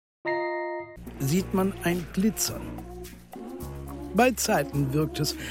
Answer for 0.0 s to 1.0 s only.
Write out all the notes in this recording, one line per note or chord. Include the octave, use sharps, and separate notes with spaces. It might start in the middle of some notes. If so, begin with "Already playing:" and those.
F4 D#5 A#5 A#6 C7